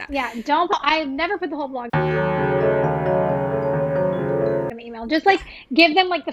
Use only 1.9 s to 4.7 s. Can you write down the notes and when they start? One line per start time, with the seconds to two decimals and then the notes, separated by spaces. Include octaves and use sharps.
1.93 D#2 F#4
2.11 F#3 A4
2.38 C#3
2.44 C#5
2.61 A3 D#5
2.83 D#2 F5
3.06 F#3 D#5
3.29 C#3 C#5
3.51 A3
3.63 C#5
3.73 D#2
3.95 F#3 C5
4.13 F4
4.18 C#3
4.29 A4
4.41 A3
4.46 A4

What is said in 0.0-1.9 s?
that. Yeah, don't. I never put the whole blog